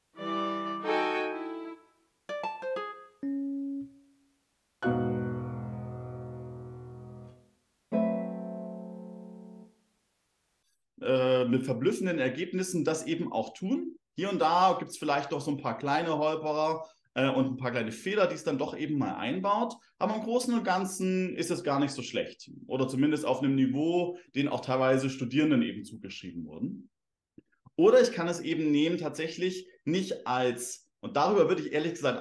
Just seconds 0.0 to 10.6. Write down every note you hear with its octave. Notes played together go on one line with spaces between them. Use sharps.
E3 G3 D5
D#4 F#4 A4 G5 G#5
E4
D5
A5
C5
G#4
C#4
E1 G#2 B3 F#4 F5 F#6
F#3 A3 C4 B4 C5 E5